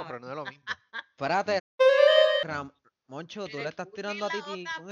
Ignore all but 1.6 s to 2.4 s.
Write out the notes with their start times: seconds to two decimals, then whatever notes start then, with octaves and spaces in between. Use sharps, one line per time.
1.80 C5
1.89 C#5
1.98 D5
2.08 D#5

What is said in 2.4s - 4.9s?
Ram. Moncho, tú le estás tirando a la Titi otra con